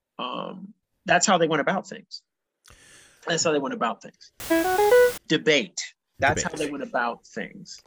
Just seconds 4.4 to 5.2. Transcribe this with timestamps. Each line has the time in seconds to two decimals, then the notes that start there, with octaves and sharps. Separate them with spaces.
4.50 E4
4.64 F#4
4.78 G#4
4.91 B4